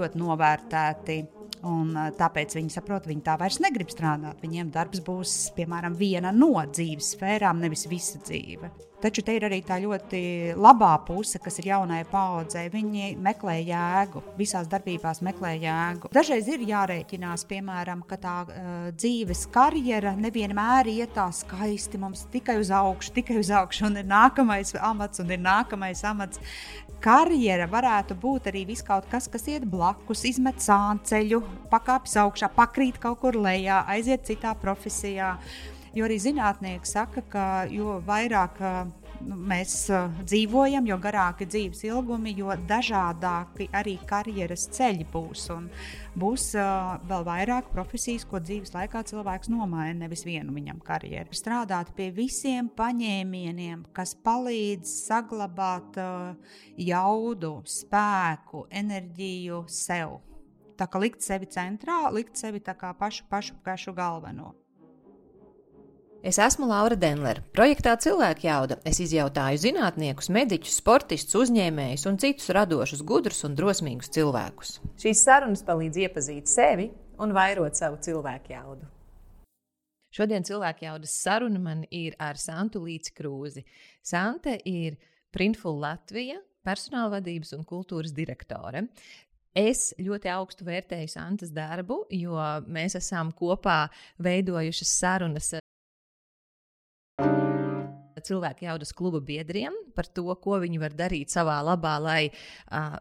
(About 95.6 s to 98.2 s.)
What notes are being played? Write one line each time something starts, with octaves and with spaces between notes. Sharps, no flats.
C#3 G3 D4 D#4